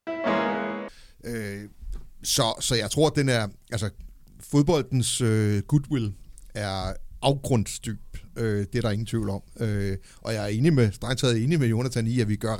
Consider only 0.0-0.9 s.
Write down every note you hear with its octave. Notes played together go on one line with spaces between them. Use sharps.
E4
E3 G#3 A#3 C#4
B3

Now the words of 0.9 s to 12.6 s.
øh, så, så jeg tror, at den er, altså fodboldens øh, goodwill er afgrundsdyb. Øh, det er der ingen tvivl om. Øh, og jeg er enig med, strengt taget enig med Jonathan i, at vi gør